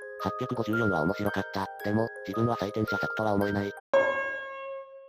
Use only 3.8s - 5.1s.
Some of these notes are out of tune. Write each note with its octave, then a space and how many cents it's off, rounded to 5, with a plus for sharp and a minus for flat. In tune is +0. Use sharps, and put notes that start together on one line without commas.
C#5 -45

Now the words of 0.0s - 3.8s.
854は面白かった。でも、自分は採点者作とは思えない。